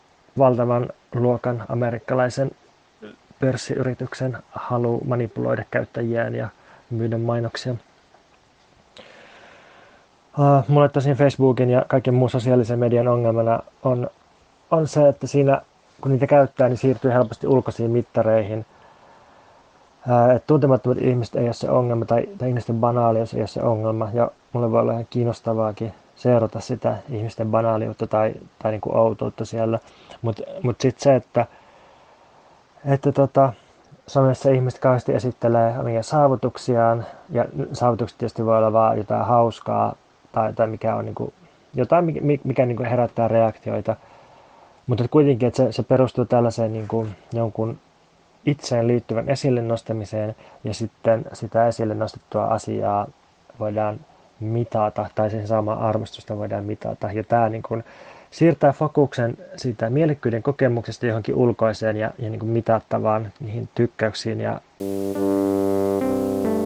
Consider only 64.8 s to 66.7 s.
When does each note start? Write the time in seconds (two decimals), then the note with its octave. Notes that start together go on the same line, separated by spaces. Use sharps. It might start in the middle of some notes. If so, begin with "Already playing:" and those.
Already playing: G2
65.15 G2 D4
66.01 G2 C4
66.45 A3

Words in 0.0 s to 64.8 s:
valtavan luokan amerikkalaisen pörssiyrityksen halu manipuloida käyttäjiään ja myydä mainoksia. Uh, mulle tosin Facebookin ja kaiken muun sosiaalisen median ongelmana on on se, että siinä kun niitä käyttää, niin siirtyy helposti ulkoisiin mittareihin. Et tuntemattomat ihmiset ei ole se ongelma, tai, tai ihmisten banaalius ei ole se ongelma, ja mulle voi olla ihan kiinnostavaakin seurata sitä ihmisten banaaliutta tai, tai niin kuin outoutta siellä. Mutta mut, mut sitten se, että, että tota, somessa ihmiset kauheasti esittelee omia saavutuksiaan, ja saavutukset tietysti voi olla vaan jotain hauskaa, tai, tai mikä on niin kuin, jotain, mikä, mikä niin kuin herättää reaktioita, Mutta kuitenkin, että se, se perustuu tällaiseen niin kuin jonkun itseen liittyvän esille nostamiseen ja sitten sitä esille nostettua asiaa voidaan mitata tai sen saamaa arvostusta voidaan mitata. Ja tämä niin kuin siirtää fokuksen siitä mielekkyyden kokemuksesta johonkin ulkoiseen ja, ja niin kuin mitattavaan niihin tykkäyksiin ja